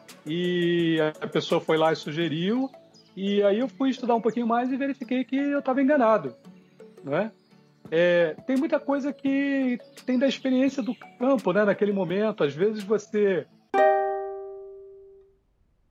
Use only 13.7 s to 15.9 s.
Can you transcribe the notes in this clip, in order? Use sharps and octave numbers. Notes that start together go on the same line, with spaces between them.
G4 D#5